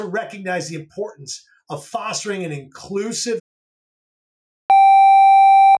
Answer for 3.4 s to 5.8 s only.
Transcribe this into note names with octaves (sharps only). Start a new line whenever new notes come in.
G5